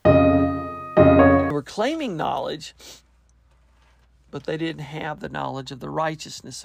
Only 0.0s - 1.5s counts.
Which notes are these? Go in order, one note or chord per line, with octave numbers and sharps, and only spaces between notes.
F2 C#3 D#5
F2 C#3 D#5
C#5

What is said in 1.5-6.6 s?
were claiming knowledge, but they didn't have the knowledge of the righteousness